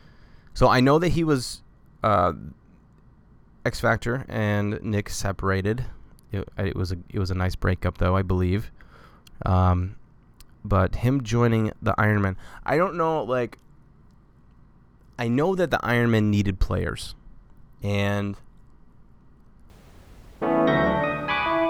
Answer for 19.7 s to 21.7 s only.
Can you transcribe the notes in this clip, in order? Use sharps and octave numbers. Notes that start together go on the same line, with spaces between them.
E3 A3 B3 C#4
D2 F#3 E5 C#6 G6 A#6
D4
D#6
G#5 B5 C#6 D6 F#6
E4